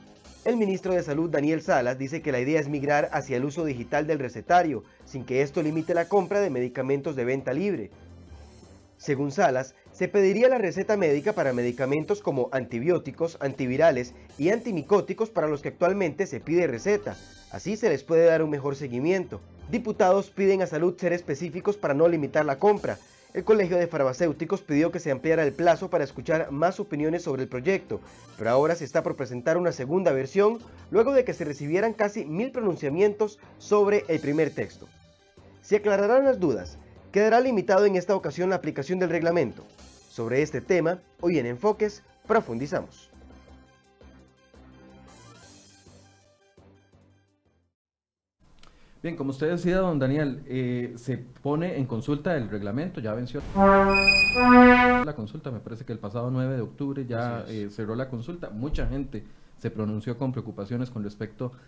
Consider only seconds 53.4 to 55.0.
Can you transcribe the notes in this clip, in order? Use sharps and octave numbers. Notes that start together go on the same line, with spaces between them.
G3
D#7
B3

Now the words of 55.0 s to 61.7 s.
la consulta, me parece que el pasado 9 de octubre ya eh, cerró la consulta, mucha gente se pronunció con preocupaciones con respecto